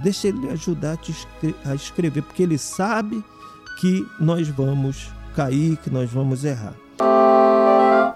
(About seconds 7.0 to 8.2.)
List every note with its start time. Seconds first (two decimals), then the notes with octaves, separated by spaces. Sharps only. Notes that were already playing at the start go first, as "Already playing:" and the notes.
Already playing: A3 C4 G4
7.66 D5
7.78 E5
7.91 F5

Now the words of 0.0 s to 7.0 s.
Deixa ele ajudar a escrever, porque ele sabe que nós vamos cair, que nós vamos errar.